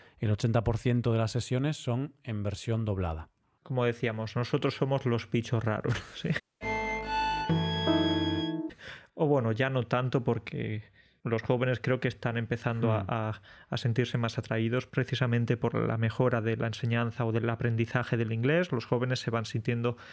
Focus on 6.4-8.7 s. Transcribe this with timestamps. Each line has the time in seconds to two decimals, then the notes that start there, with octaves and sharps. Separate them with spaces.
6.62 G#1 A3 C7
7.05 A5 F#6
7.49 F#2 E3 A3 G#6
7.87 D#4 E4